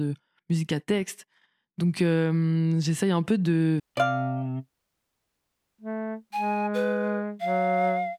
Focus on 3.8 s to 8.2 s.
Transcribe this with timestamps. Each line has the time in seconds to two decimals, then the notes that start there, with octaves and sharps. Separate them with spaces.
3.97 C3 D5 F5
5.81 A3
6.33 G#3 G#5
6.74 B4
7.40 F#3 F5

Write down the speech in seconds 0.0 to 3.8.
de musique à texte. Donc, euh, j'essaye un peu de